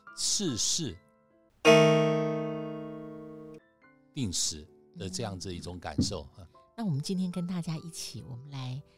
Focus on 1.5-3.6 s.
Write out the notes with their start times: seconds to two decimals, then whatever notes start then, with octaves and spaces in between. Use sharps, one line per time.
1.65 D#3 A3